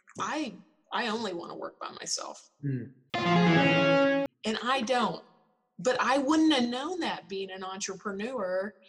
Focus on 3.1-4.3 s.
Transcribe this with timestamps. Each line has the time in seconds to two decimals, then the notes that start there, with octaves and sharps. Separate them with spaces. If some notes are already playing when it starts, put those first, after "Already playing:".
3.15 F4
3.26 F3
3.36 G#4
3.46 E3
3.56 C#4